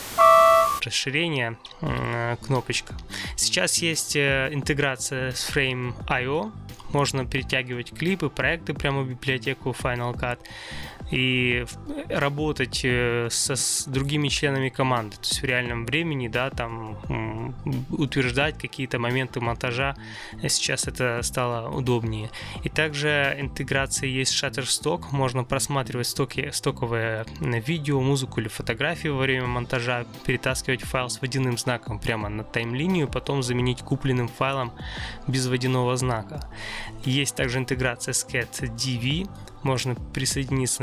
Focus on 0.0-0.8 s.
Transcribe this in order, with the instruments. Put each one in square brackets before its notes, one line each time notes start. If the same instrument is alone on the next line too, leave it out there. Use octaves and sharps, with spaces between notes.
[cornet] E5 [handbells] C#6 D6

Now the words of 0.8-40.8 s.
расширение, кнопочка. Сейчас есть э, интеграция с Frame.io, можно перетягивать клипы, проекты прямо в библиотеку Final Cut и работать э, со, с другими членами команды, то есть в реальном времени, да, там утверждать какие-то моменты монтажа. Сейчас это стало удобнее. И также интеграция есть Shutterstock, можно просматривать стоки, стоковые видео, музыку или фотографии во время монтажа, перетаскивать файл с водяным знаком прямо на тайм-линию, потом заменить купленным файлом без водяного знака. Есть также интеграция с CatDV, можно присоединиться